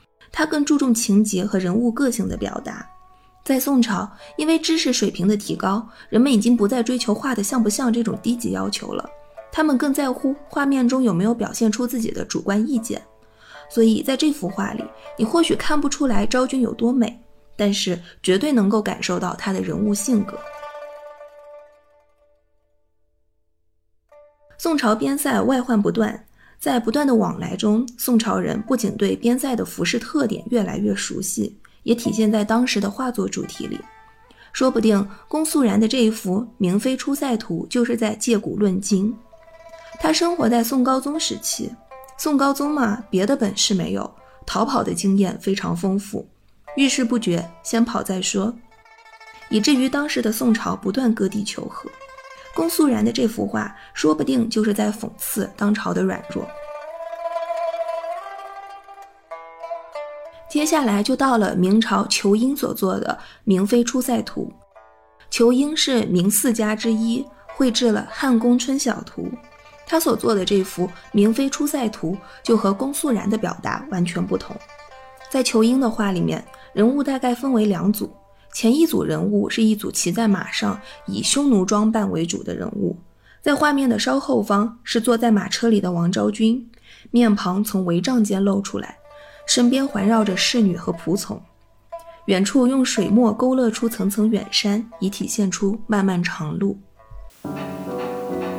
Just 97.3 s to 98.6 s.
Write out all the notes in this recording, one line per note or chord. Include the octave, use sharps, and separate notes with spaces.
F#2 D3 G3
G3 B3 F#4
F#2 F#3 B3 E4 B4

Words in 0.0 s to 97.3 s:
他更注重情节和人物个性的表达。在宋朝，因为知识水平的提高，人们已经不再追求画的像不像这种低级要求了。他们更在乎画面中有没有表现出自己的主观意见。所以在这幅画里，你或许看不出来昭君有多美，但是绝对能够感受到她的人物性格。宋朝边塞外患不断，在不断的往来中，宋朝人不仅对边塞的服饰特点越来越熟悉，也体现在当时的画作主题里。说不定龚素然的这一幅《明妃出塞图》就是在借古论今。他生活在宋高宗时期，宋高宗嘛，别的本事没有，逃跑的经验非常丰富，遇事不决，先跑再说，以至于当时的宋朝不断割地求和。龚素然的这幅画，说不定就是在讽刺当朝的软弱。接下来就到了明朝仇英所作的《明妃出塞图》。仇英是明四家之一，绘制了《汉宫春晓图》。他所做的这幅《明妃出塞图》就和龚素然的表达完全不同。在仇英的画里面，人物大概分为两组。前一组人物是一组骑在马上、以匈奴装扮为主的人物，在画面的稍后方是坐在马车里的王昭君，面庞从帷帐间露出来，身边环绕着侍女和仆从，远处用水墨勾勒出层层远山，以体现出漫漫长路。